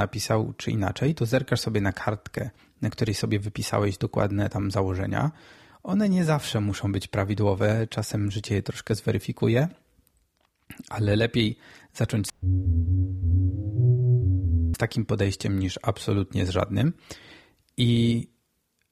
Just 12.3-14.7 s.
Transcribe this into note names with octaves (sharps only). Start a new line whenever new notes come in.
F#2
E2
F#2
E2
F#2
G#2
B2
B2
F#2
E2